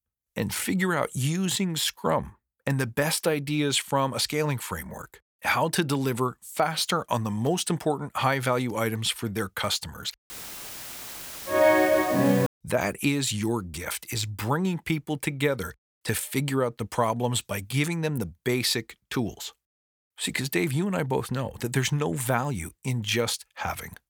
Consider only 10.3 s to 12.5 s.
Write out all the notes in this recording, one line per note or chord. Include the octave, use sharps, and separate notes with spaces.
D#4 F#4 C#5 D#5
C3 G3 B3 C#4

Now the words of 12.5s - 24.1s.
that is your gift, is bringing people together to figure out the problems by giving them the basic tools. See, because Dave, you and I both know that there's no value in just having